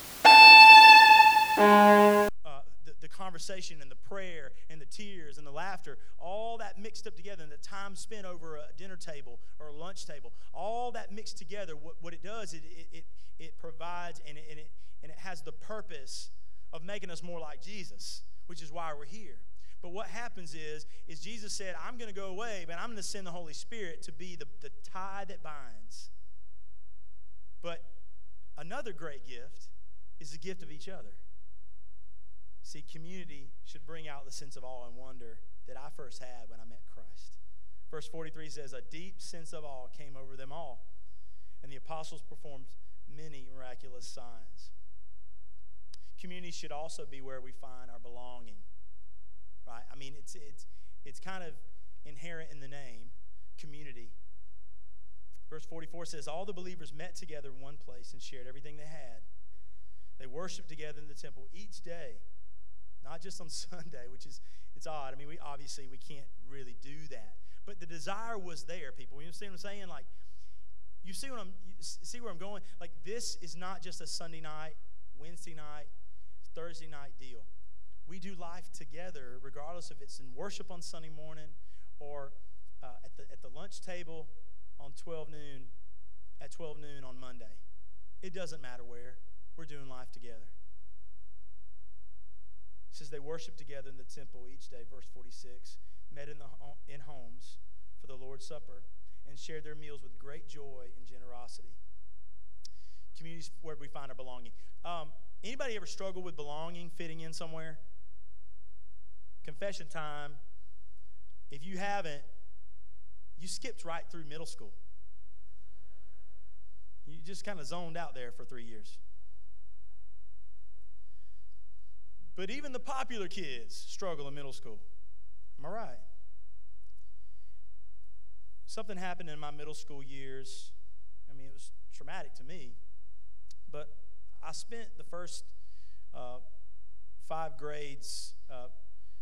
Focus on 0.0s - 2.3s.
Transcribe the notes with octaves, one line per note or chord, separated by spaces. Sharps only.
A5
G#3